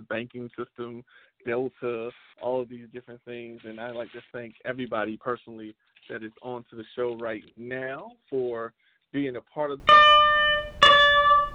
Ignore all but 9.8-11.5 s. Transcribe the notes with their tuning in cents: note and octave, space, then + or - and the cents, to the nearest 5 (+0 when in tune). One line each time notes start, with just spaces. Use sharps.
D5 +35
D5 -25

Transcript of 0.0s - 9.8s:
banking system, Delta, all of these different things. And I'd like to thank everybody personally that is on to the show right now for being a part of